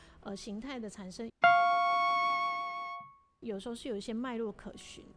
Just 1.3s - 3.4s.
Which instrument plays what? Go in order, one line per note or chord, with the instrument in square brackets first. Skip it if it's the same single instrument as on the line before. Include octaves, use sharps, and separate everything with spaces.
[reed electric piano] F5 [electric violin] C#6